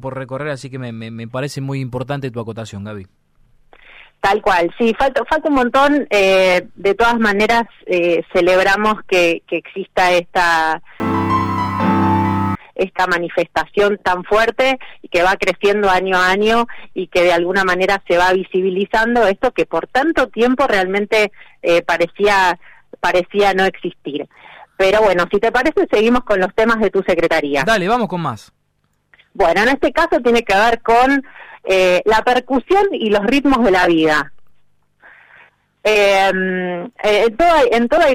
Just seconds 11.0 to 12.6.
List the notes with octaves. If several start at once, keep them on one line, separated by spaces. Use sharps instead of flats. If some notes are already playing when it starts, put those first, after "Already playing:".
Already playing: G2 E3 A3 C4
B5
C6
B5
B5
G2 E3 A3 C4 A5
A5
B5